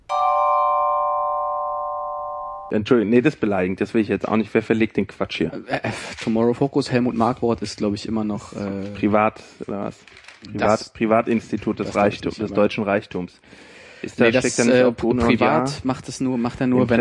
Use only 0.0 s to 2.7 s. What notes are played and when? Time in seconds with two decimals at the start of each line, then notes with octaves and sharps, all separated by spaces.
0.09 D5 F#5 G5 A#5 C6 D6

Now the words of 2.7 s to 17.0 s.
Entschuldigung, nee, das ist beleidigend. Das will ich jetzt auch nicht. Wer verlegt den Quatsch hier? Äh, äh, Tomorrow Focus, Helmut Markwort ist, glaube ich, immer noch. Äh, Privat oder was? Privat, Das- Privatinstitut des nicht, des deutschen Reichtums. Ist da nee, das steckt da äh, privat macht es nur, macht er nur, wenn